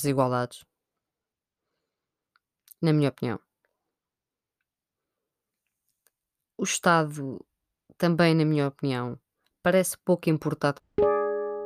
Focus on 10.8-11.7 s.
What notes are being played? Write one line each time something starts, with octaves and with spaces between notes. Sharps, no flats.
G#4 D5